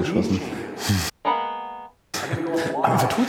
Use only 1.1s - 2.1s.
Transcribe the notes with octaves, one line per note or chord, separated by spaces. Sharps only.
G#3 A#3 B3 F#5 B5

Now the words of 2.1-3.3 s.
Aber vertut